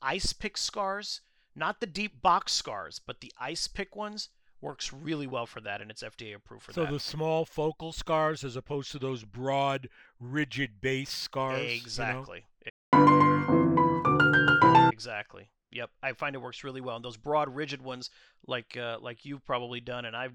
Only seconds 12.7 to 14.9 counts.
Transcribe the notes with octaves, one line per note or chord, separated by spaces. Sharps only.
G1 G2 D3 B5
C6
C6
G1 F2 E3
B5
E1 D2 D3 D6
F6
G6
F6
C2 C3 E3 B5
A5